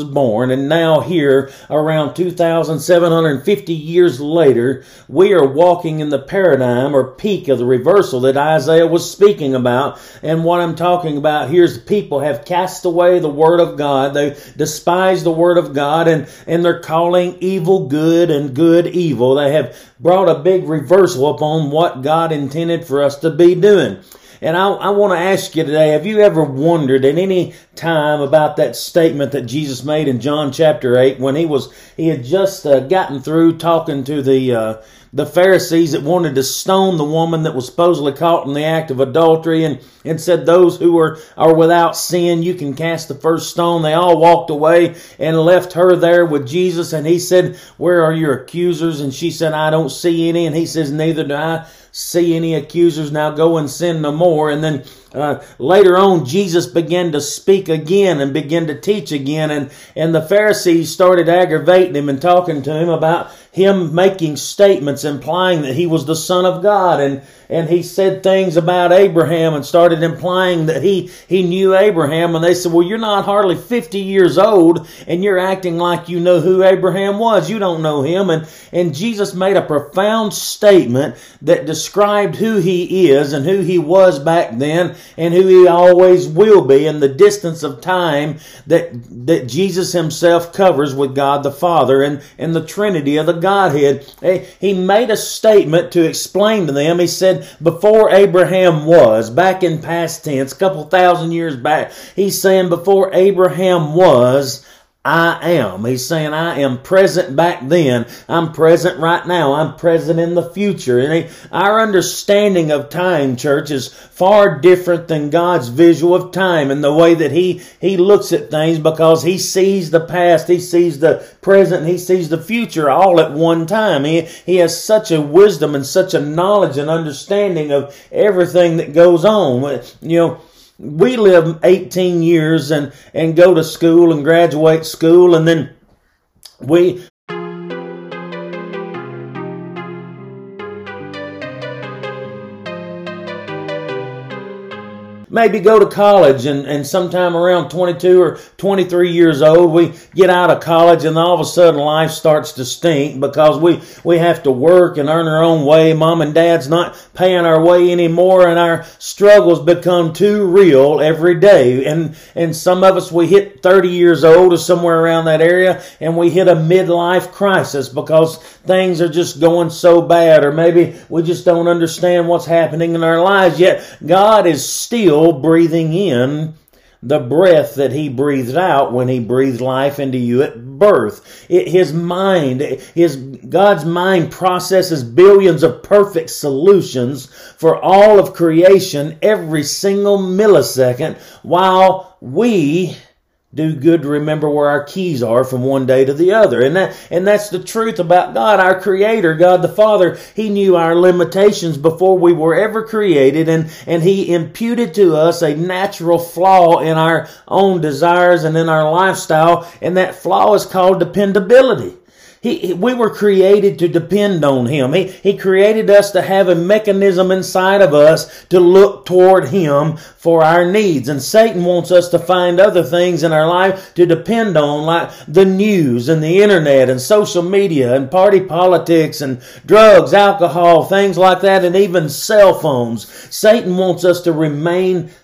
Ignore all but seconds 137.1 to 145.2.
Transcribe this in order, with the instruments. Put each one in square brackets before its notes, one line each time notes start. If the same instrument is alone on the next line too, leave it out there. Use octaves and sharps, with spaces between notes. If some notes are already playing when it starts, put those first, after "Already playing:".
[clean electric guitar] F3 [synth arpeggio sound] F4 G#4
[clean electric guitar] C4 [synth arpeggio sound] G4 B4
[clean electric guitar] F3 [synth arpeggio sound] G#4 C5
[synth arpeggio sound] B4 D5
[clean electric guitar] G#3 [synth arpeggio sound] G#4 C5
[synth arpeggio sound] G4 B4
[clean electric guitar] C3 [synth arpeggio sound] F4 G#4
[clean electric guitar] F3 [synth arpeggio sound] D#4 G4
[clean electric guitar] C3 [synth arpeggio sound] F4 G#4
[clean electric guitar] G3
[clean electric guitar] G2 [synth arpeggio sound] F4 G#4
[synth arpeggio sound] G4 B4
[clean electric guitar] D3
[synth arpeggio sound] B4 D5
[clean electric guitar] C3 [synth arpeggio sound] C5 D#5
[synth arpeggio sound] B4 D5
[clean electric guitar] G3 [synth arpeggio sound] G#4 C5
[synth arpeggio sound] G#4 C5
[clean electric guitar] G#2
[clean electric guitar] F3 [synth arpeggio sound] C5 D#5
[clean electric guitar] G#2 [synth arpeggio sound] C5 D#5
[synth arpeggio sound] B4 D5
[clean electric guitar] D#3 [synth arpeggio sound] G4 B4
[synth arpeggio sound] B4 D5
[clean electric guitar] C3 [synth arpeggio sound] G4 B4
[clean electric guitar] G3 [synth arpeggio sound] G#4 C5
[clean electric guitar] G#2 [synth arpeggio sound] G#4 C5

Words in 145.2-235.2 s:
maybe go to college and, and sometime around 22 or 23 years old, we get out of college and all of a sudden life starts to stink because we, we have to work and earn our own way. Mom and dad's not paying our way anymore and our struggles become too real every day. And, and some of us, we hit 30 years old or somewhere around that area and we hit a midlife crisis because things are just going so bad or maybe we just don't understand what's happening in our lives. Yet God is still breathing in the breath that he breathed out when he breathed life into you at birth. It, his mind, his God's mind processes billions of perfect solutions for all of creation every single millisecond while we do good to remember where our keys are from one day to the other. And that, and that's the truth about God, our creator, God the Father. He knew our limitations before we were ever created and, and he imputed to us a natural flaw in our own desires and in our lifestyle. And that flaw is called dependability. He, we were created to depend on Him. He, he created us to have a mechanism inside of us to look toward Him for our needs. And Satan wants us to find other things in our life to depend on, like the news and the internet and social media and party politics and drugs, alcohol, things like that, and even cell phones. Satan wants us to remain